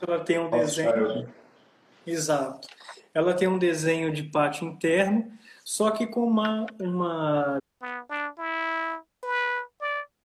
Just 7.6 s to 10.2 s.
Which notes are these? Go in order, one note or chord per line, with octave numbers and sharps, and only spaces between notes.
B3
D4
E4
B4
D5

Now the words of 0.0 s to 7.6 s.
que ela tem um desenho. Exato. Ela tem um desenho de pátio interno, só que com uma, uma